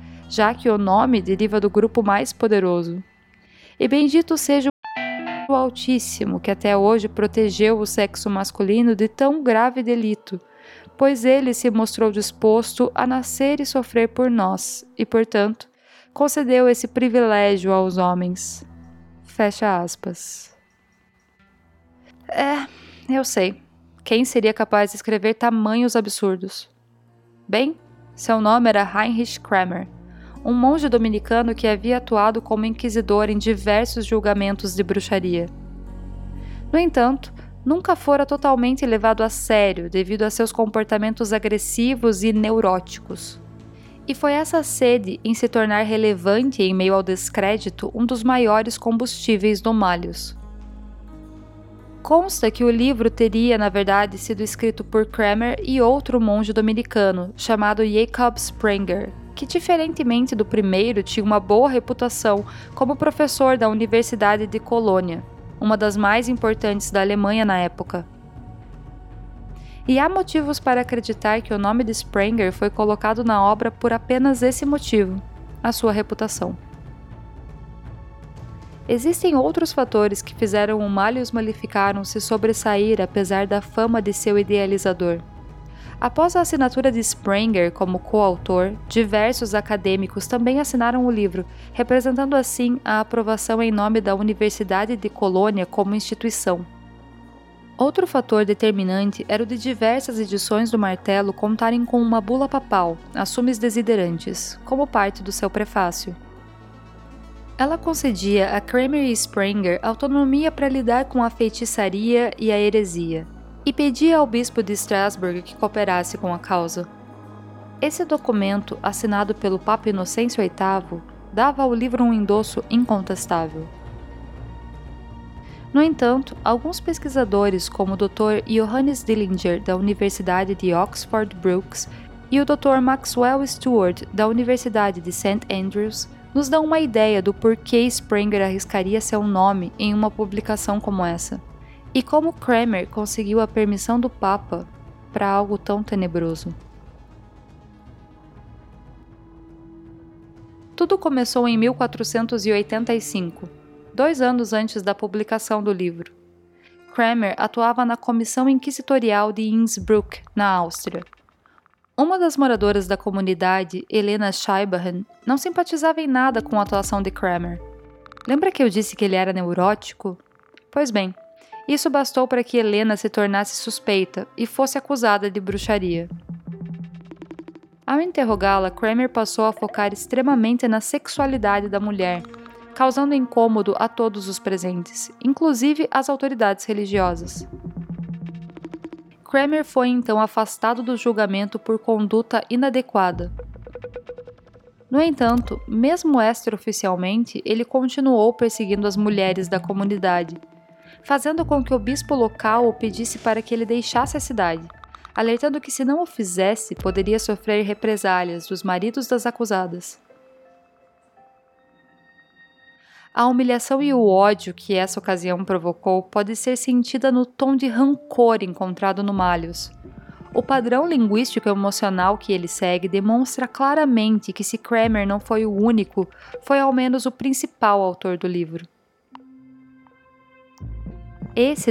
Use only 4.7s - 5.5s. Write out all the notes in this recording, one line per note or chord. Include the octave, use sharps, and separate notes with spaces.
A5
B3 E5 G5
E4
F5 A5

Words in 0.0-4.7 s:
já que o nome deriva do grupo mais poderoso. E bendito seja